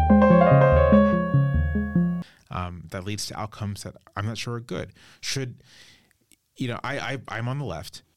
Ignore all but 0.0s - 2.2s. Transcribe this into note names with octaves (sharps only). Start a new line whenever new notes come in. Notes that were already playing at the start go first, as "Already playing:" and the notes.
Already playing: D#2 G5
G#3 C5
C5
F3 C#5
F5
D#5
C#3
C5
D#2 C#5
G#3 C#5
F3
C#3
D#2
G#3
F3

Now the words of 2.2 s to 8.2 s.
Um, that leads to outcomes that I'm not sure are good. Should you know? I, I I'm on the left.